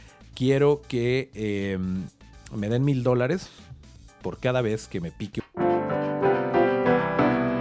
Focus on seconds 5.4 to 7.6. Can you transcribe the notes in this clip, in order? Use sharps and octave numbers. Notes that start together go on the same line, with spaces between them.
G2 D3 A3 C4 F4
D3 G3 B3
C3 G3 B3 F4 G4 B4
B2 G3 C4 F4 G4
C2 C3 E3 G3 B3
C2 B2 B3 D4 E4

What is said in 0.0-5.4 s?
quiero que em, me den mil dólares por cada vez que me pique